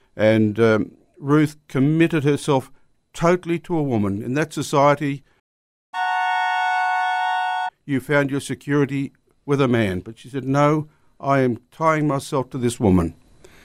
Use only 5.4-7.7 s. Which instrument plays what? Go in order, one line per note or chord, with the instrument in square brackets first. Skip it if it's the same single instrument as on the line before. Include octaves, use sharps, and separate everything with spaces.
[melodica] F#5 A5 A#5 C#6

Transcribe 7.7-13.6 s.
you found your security with a man. But she said, No, I am tying myself to this woman.